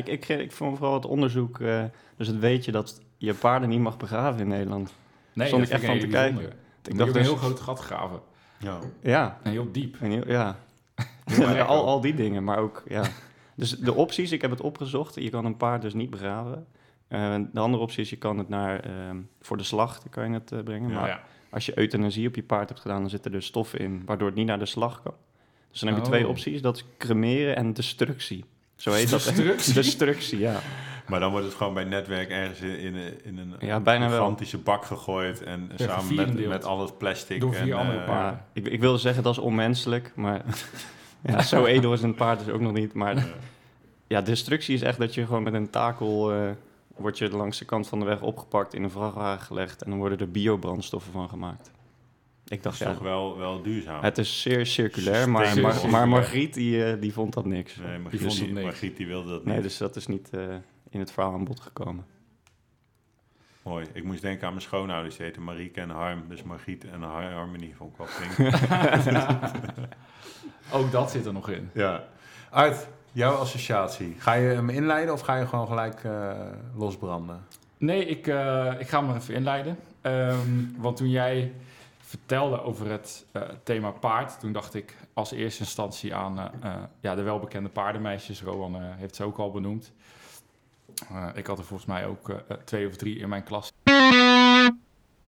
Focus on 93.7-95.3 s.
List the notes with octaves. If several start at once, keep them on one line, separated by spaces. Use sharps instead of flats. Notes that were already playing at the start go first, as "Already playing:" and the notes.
C#4
C4
B3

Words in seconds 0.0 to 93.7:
ik, ik, ik vond vooral het onderzoek, eh, dus het weet je dat je paarden niet mag begraven in Nederland. nee, stond dat ik echt een van te kijken. Ik dacht dacht een dus, heel groot gat graven. Ja. ja, En heel diep. En heel- ja. al, al die dingen, maar ook, ja. Dus de opties, ik heb het opgezocht. Je kan een paard dus niet begraven. Eh, de andere optie is, je kan het naar, ehm, voor de slacht kan je het eh, brengen. Ja. Maar ja. als je euthanasie op je paard hebt gedaan, dan zitten er stoffen in, waardoor het niet naar de slag kan. Dus dan heb je Oh. twee opties, dat is cremeren en destructie. Zo heet dat. Destructie? Destructie, ja. Maar dan wordt het gewoon bij netwerk ergens in, in, een- in een Ja, bijna wel. gigantische bak gegooid. En samen met, met al het plastic. Door en, eh, paarden. ja ik, ik wilde zeggen, dat is onmenselijk, maar ja, zo edel is een paard dus ook nog niet. Maar Ja, destructie is echt dat je gewoon met een takel... eh word je langs de kant van de weg opgepakt, in een vrachtwagen gelegd... en dan worden er biobrandstoffen van gemaakt. Ik dat dacht, is ja, toch wel, wel duurzaam. het is zeer circulair, maar, maar, Margriet die, eh, die vond dat niks. nee, Die Margriet, vond die, niks. Margriet die wilde dat niet. Nee, dus dat is niet eh, in het verhaal aan bod gekomen. Mooi. Ik moest denken aan mijn schoonouders. Die heten Marieke en Harm. Dus Margriet en Har- Harmony vond ik wel. Ook dat zit er nog in. ja. Art, jouw associatie. Ga je hem inleiden of ga je gewoon gelijk eh, losbranden? Nee, ik, eh, ik ga hem er even inleiden. Ehm, want toen jij vertelde over het eh, thema paard, toen dacht ik als eerste instantie aan ja, de welbekende paardenmeisjes. Rowan heeft ze ook al benoemd. Eh, ik had er volgens mij ook eh, eh, twee of drie in mijn klas